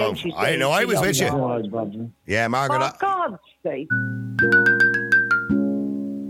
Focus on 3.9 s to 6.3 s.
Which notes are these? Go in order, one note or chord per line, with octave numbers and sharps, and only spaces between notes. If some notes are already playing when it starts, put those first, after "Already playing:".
Already playing: A#2 G3 C4 F#6
G#3 C#4 F4 A#4 G6
F#6
G6
G6
G#6
G6
F6
G#3 C#4 F4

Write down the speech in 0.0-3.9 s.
then she I know. I was with you. Yeah, Margaret. For I- God's sake.